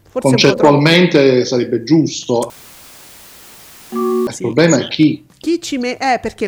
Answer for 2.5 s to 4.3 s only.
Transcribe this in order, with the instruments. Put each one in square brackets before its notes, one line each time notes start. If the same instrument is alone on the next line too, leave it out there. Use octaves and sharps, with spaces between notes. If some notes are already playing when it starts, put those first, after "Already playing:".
[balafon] A#3 D6 [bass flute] F#4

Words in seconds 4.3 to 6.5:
Sì, il problema sì. è chi. Chi ci mette? Eh, perché